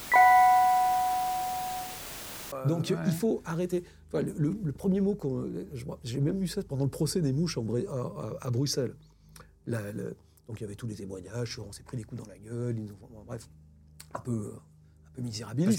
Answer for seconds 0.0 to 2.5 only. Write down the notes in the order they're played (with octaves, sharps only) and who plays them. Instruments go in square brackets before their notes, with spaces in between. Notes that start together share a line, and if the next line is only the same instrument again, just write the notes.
[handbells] F#5 B5 B6